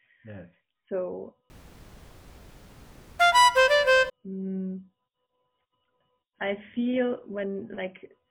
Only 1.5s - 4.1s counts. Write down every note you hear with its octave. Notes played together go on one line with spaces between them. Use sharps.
F5
B5
C5
D5
C5